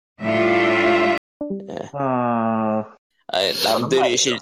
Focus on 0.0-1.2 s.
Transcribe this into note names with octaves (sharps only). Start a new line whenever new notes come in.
A2 G3 D4 F4 E5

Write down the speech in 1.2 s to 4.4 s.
음, 아니, 남들이 쉴